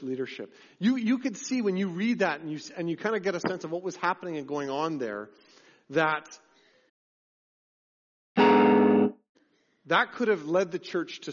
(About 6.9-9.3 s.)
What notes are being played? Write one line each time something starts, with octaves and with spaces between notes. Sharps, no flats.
G#2 B3 D4 G#4 A4 A#5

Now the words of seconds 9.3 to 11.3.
that could have led the church to